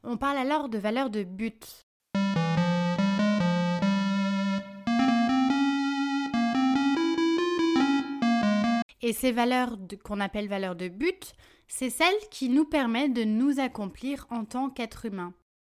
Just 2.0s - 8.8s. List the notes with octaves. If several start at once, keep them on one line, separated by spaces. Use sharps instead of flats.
G3
E3
F3
G3
G#3
F3
G3
A#3
C4
A#3
C4
C#4
A#3
C4
C#4
E4
E4
F4
E4
C4
C#4
A#3
G#3
A#3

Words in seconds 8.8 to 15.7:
Et ces valeurs qu'on appelle valeurs de but, c'est celles qui nous permettent de nous accomplir en tant qu'être humain.